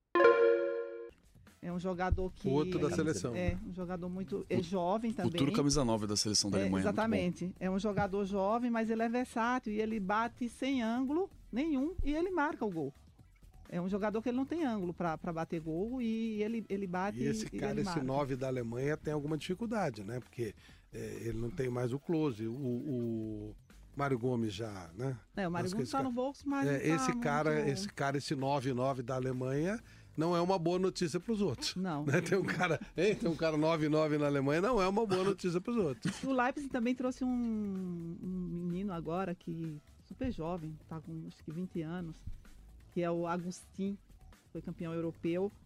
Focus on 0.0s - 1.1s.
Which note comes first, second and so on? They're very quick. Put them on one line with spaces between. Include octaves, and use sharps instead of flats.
F4 C#5 A#4